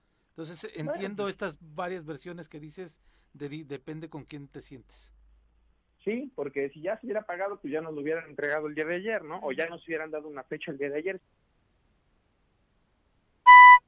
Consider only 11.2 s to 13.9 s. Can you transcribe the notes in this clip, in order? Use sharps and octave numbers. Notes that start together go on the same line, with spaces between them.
B5